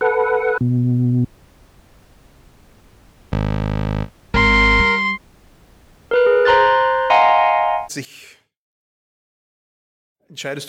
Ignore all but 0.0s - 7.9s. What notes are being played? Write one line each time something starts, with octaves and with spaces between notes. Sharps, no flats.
A4 B4 F#5
B2
G#1
G#1 A#4 C6
G3
A#4 B4 F#6
G#4
C5 A#5 C6 F#6 A6
D#5 F5 F#5 G#5 A#5 C6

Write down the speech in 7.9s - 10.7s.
sich, entscheidest